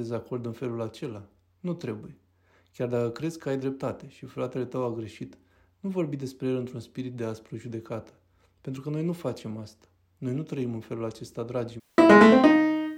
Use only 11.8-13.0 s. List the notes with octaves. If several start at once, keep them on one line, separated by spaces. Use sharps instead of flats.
E4
G#3
A3
C4
D#4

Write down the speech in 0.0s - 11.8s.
dezacord în felul acela. Nu trebuie. Chiar dacă crezi că ai dreptate și fratele tău a greșit, nu vorbi despre el într-un spirit de aspră judecată. Pentru că noi nu facem asta. Noi nu trăim în felul acesta, dragii